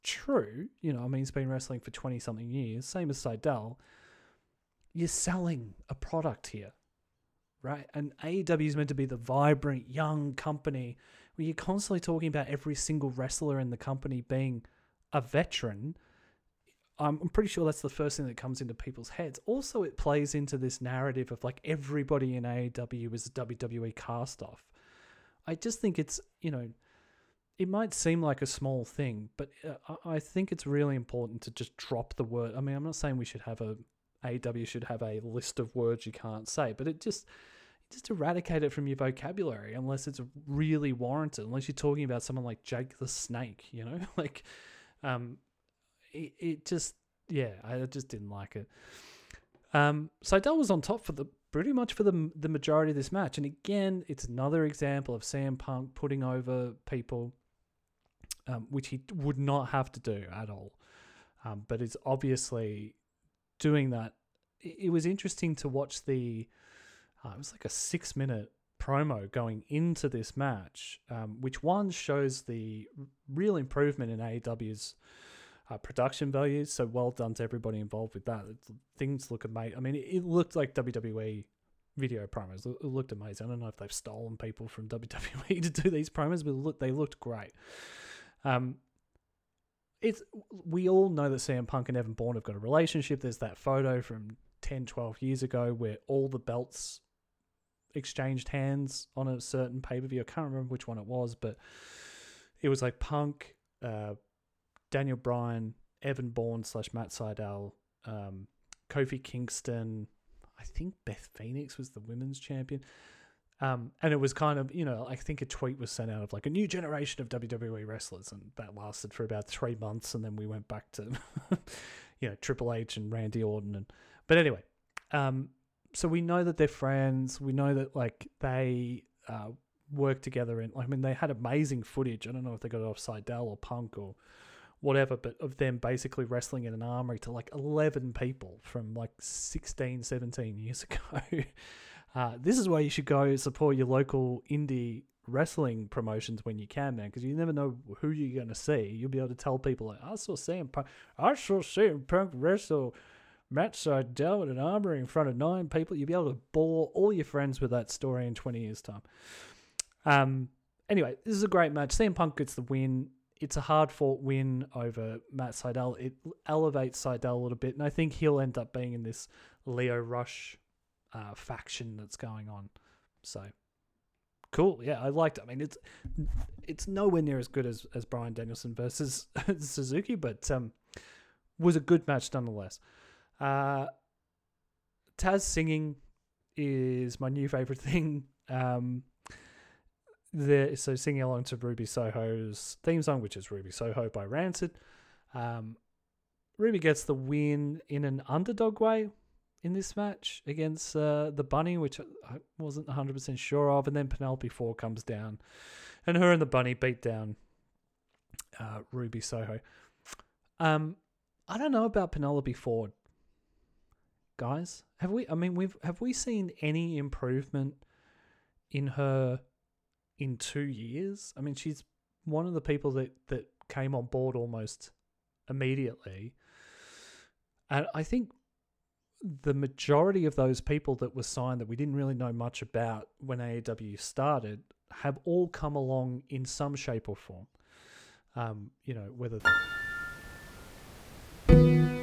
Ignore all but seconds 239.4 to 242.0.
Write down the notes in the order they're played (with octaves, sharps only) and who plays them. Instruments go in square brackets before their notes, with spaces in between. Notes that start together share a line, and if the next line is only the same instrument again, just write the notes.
[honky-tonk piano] F6 A6
[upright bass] D#3 F4 [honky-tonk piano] B3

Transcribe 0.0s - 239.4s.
true, you know, I mean, he's been wrestling for 20 something years, same as Sydal you're selling a product here, right? And AEW is meant to be the vibrant young company where you're constantly talking about every single wrestler in the company being a veteran. I'm pretty sure that's the first thing that comes into people's heads. Also, it plays into this narrative of like everybody in AEW is a WWE cast off. I just think it's, you know, it might seem like a small thing, but uh, I think it's really important to just drop the word. I mean, I'm not saying we should have a AW should have a list of words you can't say, but it just just eradicate it from your vocabulary unless it's really warranted. Unless you're talking about someone like Jake the Snake, you know, like um, it, it just yeah, I just didn't like it. Um, Sydal was on top for the pretty much for the the majority of this match, and again, it's another example of CM Punk putting over people, um, which he would not have to do at all. Um, but it's obviously doing that, it was interesting to watch the. Uh, it was like a six minute promo going into this match, um, which one shows the real improvement in AEW's uh, production values. So well done to everybody involved with that. It, things look amazing. I mean, it, it, looked like WWE video promos. It looked amazing. I don't know if they've stolen people from WWE to do these promos, but look, they looked great. Um, it's we all know that CM Punk and Evan Bourne have got a relationship. There's that photo from 10, 12 years ago where all the belts exchanged hands on a certain pay per view. I can't remember which one it was, but it was like Punk, uh, Daniel Bryan, Evan Bourne slash Matt Sydal, um, Kofi Kingston. I think Beth Phoenix was the women's champion. Um, and it was kind of, you know, I think a tweet was sent out of like a new generation of WWE wrestlers, and that lasted for about three months, and then we went back to, you know, Triple H and Randy Orton, and but anyway, um, so we know that they're friends. We know that like they uh, work together, and I mean, they had amazing footage. I don't know if they got it off Sydal or Punk or whatever, but of them basically wrestling in an armory to like 11 people from like 16, 17 years ago. Uh, this is why you should go support your local indie wrestling promotions when you can, man, because you never know who you're going to see. You'll be able to tell people, like, I saw CM Punk, I saw CM Punk wrestle Matt Sydal in an armory in front of nine people. You'll be able to bore all your friends with that story in 20 years' time. Um, anyway, this is a great match. CM Punk gets the win. It's a hard fought win over Matt Sydal. It elevates Sydal a little bit, and I think he'll end up being in this Lio Rush uh, faction that's going on. So cool. Yeah, I liked it. I mean, it's it's nowhere near as good as as Bryan Danielson versus Suzuki, but um, was a good match nonetheless. Uh, Taz singing is my new favorite thing. Um, there, so singing along to Ruby Soho's theme song, which is Ruby Soho by Rancid. Um, Ruby gets the win in an underdog way, in this match against uh, the bunny, which I wasn't 100% sure of. And then Penelope Ford comes down, and her and the bunny beat down uh, Ruby Soho. Um, I don't know about Penelope Ford, guys. Have we? I mean, we've have we seen any improvement in her in two years? I mean, she's one of the people that that came on board almost immediately, and I think the majority of those people that were signed that we didn't really know much about when AEW started have all come along in some shape or form. Um, you know, whether